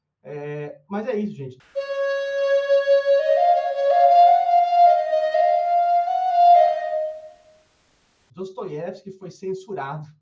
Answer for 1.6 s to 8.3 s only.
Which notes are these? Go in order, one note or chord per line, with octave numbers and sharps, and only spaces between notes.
C#5
D#5
F5
C#5
C#5
F5
F5
F#5
F5
F5
D#5
D#5
F5
F#5
F5
D#5